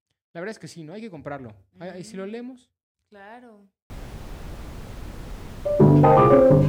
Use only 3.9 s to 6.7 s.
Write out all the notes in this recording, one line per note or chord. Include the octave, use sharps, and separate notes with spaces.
D5
D2 G2 B2 D3
A#4 C5 D#5 G5 A5 D#6
C2 F4 G#4 D6
C4 C5 C#5
G1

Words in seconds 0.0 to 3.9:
La verdad es que sí, ¿no? Hay que comprarlo. Ah, ¿Y si lo leemos? Claro.